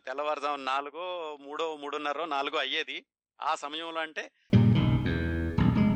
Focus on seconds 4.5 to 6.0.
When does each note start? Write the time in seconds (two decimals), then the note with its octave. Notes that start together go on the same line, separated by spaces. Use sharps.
4.53 G2 A#2 C#3 G3
4.75 F#1 B1 D#3
5.05 E2
5.58 D#1 B1
5.75 F1 G#3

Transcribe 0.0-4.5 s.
తెల్లవారుజామున నాలుగో మూడో మూడున్నరో నాలుగో అయ్యేది. ఆ సమయంలో అంటే